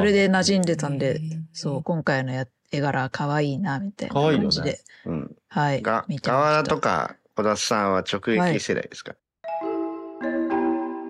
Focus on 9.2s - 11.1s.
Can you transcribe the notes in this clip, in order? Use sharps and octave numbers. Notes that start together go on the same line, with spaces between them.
E5 G#5
E4 G4 A4
B3 E4 C#5 D#5
B3 E4 G4 G5 A#5 B5